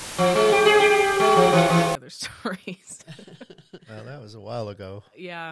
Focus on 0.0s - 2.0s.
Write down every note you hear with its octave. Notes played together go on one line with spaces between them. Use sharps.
F3
G#3
G4
G#4
G4
G#3
F3
E3
E3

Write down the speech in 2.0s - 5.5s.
other stories. Well, that was a while ago yeah.